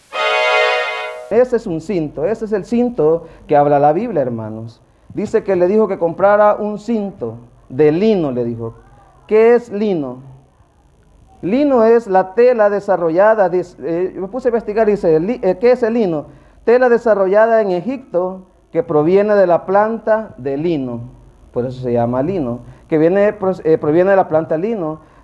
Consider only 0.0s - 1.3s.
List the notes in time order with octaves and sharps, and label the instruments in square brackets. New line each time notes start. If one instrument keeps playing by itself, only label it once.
[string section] A4 B4 C#5 D#5 F5 F#5